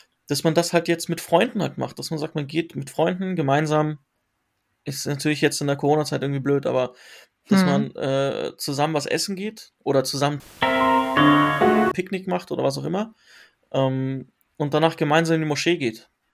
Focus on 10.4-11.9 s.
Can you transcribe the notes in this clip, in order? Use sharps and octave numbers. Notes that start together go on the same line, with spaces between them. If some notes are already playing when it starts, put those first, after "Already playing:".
C4 A#4 E5
C6
D3 C#5 D#5 F5
G#3 A3 F4 F#4